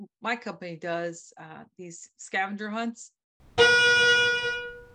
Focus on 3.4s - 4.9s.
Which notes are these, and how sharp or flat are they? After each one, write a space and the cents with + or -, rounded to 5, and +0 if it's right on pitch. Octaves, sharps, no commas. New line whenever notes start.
B4 -40